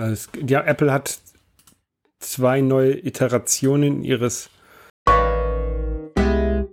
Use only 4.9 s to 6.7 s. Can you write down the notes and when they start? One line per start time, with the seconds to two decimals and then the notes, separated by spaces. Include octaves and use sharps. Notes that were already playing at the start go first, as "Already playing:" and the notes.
5.07 A1 D#3 C#4 B4 D5 F5 C#6
6.17 C2 G#3 B3 E4 G4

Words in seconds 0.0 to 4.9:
Es, ja, Apple hat zwei neue Iterationen ihres